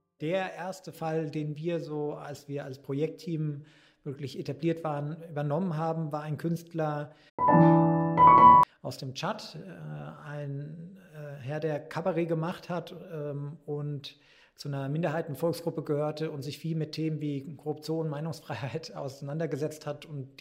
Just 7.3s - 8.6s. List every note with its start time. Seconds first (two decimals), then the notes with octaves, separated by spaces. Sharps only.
7.39 B5
7.48 E3 B3 D4 A5
8.17 B5
8.27 C#6
8.38 B5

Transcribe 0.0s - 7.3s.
Der erste Fall, den wir so, als wir als Projektteam wirklich etabliert waren, übernommen haben, war ein Künstler